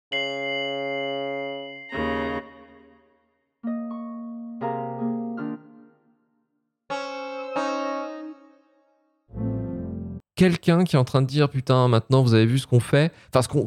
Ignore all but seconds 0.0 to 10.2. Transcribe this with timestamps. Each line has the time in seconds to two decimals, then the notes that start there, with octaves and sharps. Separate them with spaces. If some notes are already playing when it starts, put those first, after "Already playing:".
0.12 C#3 C7 F#7
1.90 D#2 C#3 A#5
3.63 A#3 D#5
3.91 C#6
4.61 C3 G#4 A#4 F5 A#5
4.98 A#3 G#4
5.37 D#3 D4 F4 F6
6.90 C#4 C5 E6
7.56 C#4 D#4
9.34 A1 F3 G3 A3 C4
9.76 F1 G3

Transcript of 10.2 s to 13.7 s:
quelqu'un qui est en train de dire putain maintenant vous avez vu ce qu'on fait enfin ce